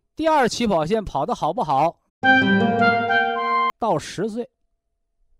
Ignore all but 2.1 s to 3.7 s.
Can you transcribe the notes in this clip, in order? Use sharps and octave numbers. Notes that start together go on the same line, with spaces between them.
C4 G5
G3
A#3
A#3 F5
G5
C6